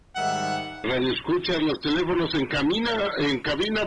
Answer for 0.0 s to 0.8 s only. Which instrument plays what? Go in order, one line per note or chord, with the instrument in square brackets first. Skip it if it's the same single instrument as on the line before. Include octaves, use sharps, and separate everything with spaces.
[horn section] G#2 D#3 G3 E5 F#5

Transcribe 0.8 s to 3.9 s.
radioescuchas los teléfonos en, camina, en cabina